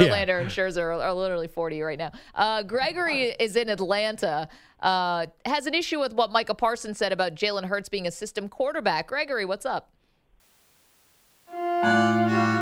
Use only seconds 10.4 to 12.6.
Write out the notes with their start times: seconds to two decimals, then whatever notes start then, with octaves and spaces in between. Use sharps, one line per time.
11.51 F4
11.83 A2 A3 D5 F#5 G#5
12.26 G3 F#4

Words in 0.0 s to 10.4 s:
Verlander and Scherzer are, are literally 40 right now. Uh, Gregory is in Atlanta. Uh, has an issue with what Micah Parsons said about Jalen Hurts being a system quarterback. Gregory, what's up?